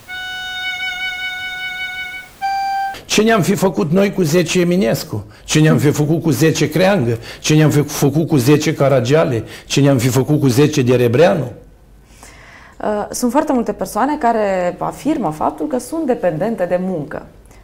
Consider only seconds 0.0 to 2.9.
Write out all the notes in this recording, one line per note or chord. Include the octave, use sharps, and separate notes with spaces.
F#5
G5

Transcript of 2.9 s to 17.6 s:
Ce ne-am fi făcut noi cu 10 Eminescu? Ce ne-am fi făcut cu 10 Creangă? Ce ne-am fi făcut cu 10 Caragiale? Ce ne-am fi făcut cu 10 de Rebreanu? Uh, sunt foarte multe persoane care afirmă faptul că sunt dependente de muncă.